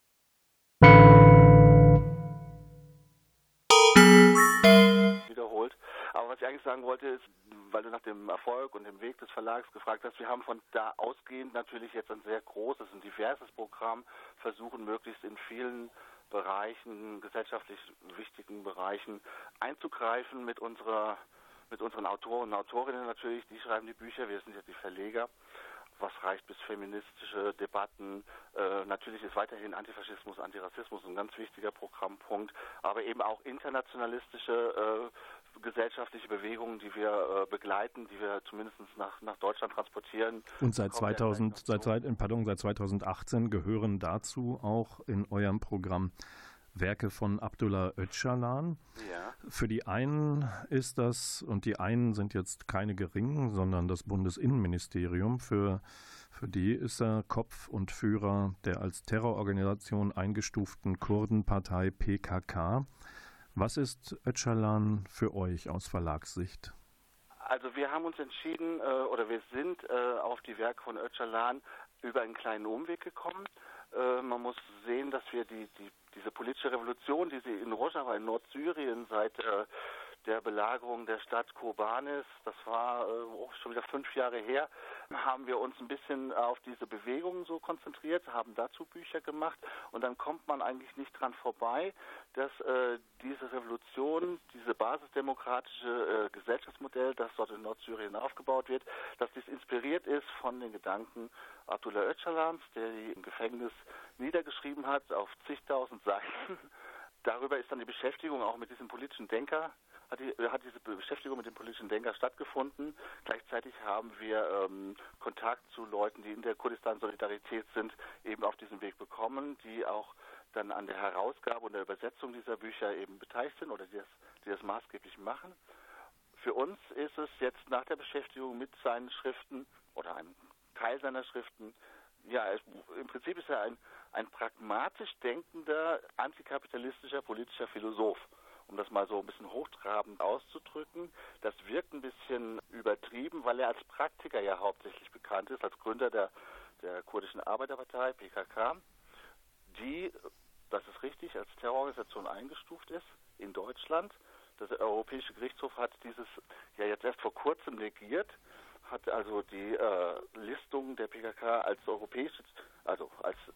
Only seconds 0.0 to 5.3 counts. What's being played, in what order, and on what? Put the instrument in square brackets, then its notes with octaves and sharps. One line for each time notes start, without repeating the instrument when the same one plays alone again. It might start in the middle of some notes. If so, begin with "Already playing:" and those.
[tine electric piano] A1 D3 B4 F5 B5 C#7
[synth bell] A4 A#4 G5 A#5 B5 D#6
F#3 B3 G#4 G#5 F6 B6
C#6 E6 A6 A#6
G3 A#4 E5 C7 G7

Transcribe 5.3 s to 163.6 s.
wiederholt. Aber was ich eigentlich sagen wollte ist, weil du nach dem Erfolg und dem Weg des Verlags gefragt hast, wir haben von da ausgehend natürlich jetzt ein sehr großes und diverses Programm versuchen, möglichst in vielen Bereichen, gesellschaftlich wichtigen Bereichen einzugreifen mit unserer mit unseren Autoren und Autorinnen natürlich, die schreiben die Bücher, wir sind ja die Verleger. Was reicht bis feministische Debatten? Äh, natürlich ist weiterhin Antifaschismus, Antirassismus ein ganz wichtiger Programmpunkt, aber eben auch internationalistische äh, gesellschaftliche Bewegungen, die wir äh, begleiten, die wir zumindest nach, nach Deutschland transportieren. Und seit Kommen wir 2000, gleich noch seit, seit, pardon, seit 2018 gehören dazu auch in eurem Programm Werke von Abdullah Öcalan. Ja. Für die einen ist das, und die einen sind jetzt keine geringen, sondern das Bundesinnenministerium, für, für die ist er Kopf und Führer der als Terrororganisation eingestuften Kurdenpartei PKK. Was ist Öcalan für euch aus Verlagssicht? Also wir haben uns entschieden, äh, oder wir sind äh, auf die Werke von Öcalan über einen kleinen Umweg gekommen. Äh, man muss sehen, dass wir die, die, diese politische Revolution, die sie in Rojava in Nordsyrien seit äh, der Belagerung der Stadt Kobanis, das war äh, auch schon wieder fünf Jahre her, haben wir uns ein bisschen auf diese Bewegung so konzentriert, haben dazu Bücher gemacht und dann kommt man eigentlich nicht dran vorbei, dass äh, diese Revolution, diese basisdemokratische äh, Gesellschaftsmodell, das dort in Nordsyrien aufgebaut wird, dass dies inspiriert ist von den Gedanken Abdullah Öcalans, der die im Gefängnis niedergeschrieben hat auf zigtausend Seiten. Darüber ist dann die Beschäftigung auch mit diesem politischen Denker hat, die, hat diese Beschäftigung mit dem politischen Denker stattgefunden. Gleichzeitig haben wir ähm, Kontakt zu Leuten, die in der Kurdistan-Solidarität sind, eben auf diesem Weg bekommen, die auch dann an der Herausgabe und der Übersetzung dieser Bücher eben beteiligt sind oder die das, die das maßgeblich machen. Für uns ist es jetzt nach der Beschäftigung mit seinen Schriften oder einem Teil seiner Schriften, ja, es, im Prinzip ist er ein, ein pragmatisch denkender, antikapitalistischer politischer Philosoph um das mal so ein bisschen hochtrabend auszudrücken. Das wirkt ein bisschen übertrieben, weil er als Praktiker ja hauptsächlich bekannt ist, als Gründer der, der kurdischen Arbeiterpartei, PKK, die, das ist richtig, als Terrororganisation eingestuft ist in Deutschland. Das Europäische Gerichtshof hat dieses ja jetzt erst vor kurzem negiert, hat also die äh, Listung der PKK als europäische, also als